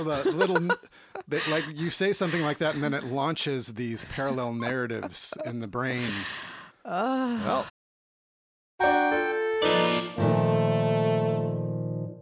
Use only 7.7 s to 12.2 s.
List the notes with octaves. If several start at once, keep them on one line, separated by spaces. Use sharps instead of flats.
D4 F#4 G5 A#5
F4 A4
F3 D#4 B4 D5
A#2 D#3 F3 A3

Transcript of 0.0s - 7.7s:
the little, they, like you say something like that, and then it launches these parallel narratives in the brain. well,